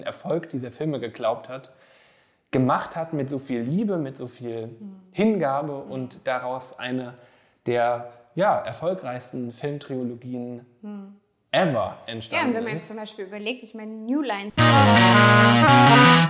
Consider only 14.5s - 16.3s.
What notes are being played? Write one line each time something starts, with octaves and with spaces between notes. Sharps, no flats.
A#2 D#4
G#2 C#4
A#3
A#2 F#3
G#3
D#4
B2 C#4
C#3 A#3
B3
E3